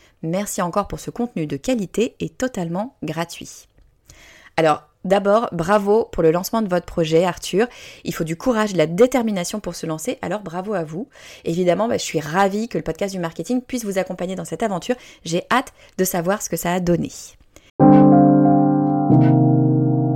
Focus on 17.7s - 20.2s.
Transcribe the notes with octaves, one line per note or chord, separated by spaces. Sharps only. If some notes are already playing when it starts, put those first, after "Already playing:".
D3 G3 C4 G5
F5
F5
C3 D#3 A#3